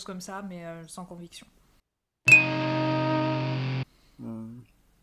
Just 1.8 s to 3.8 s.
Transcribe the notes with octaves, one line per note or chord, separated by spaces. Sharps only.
C3 D#4 A4 D#7 E7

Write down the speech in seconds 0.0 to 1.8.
comme ça, mais euh, sans conviction.